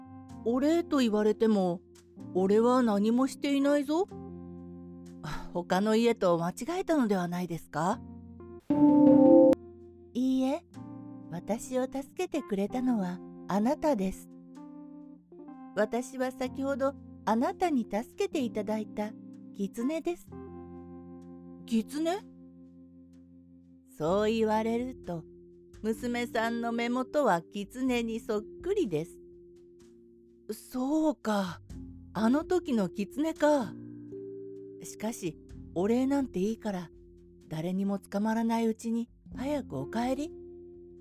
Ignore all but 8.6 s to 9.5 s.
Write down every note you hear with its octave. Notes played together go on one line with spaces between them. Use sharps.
D4
C4
C4
E4